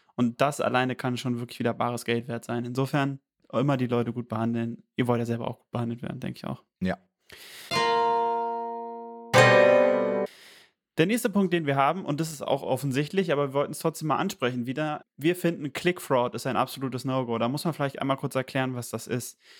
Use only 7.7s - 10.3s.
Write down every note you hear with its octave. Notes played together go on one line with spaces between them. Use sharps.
A#3 F4 F5
B2 G3 B3 C4 A4 D#5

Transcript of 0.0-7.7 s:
Und das alleine kann schon wirklich wieder bares Geld wert sein. Insofern immer die Leute gut behandeln. Ihr wollt ja selber auch gut behandelt werden, denke ich auch. Ja.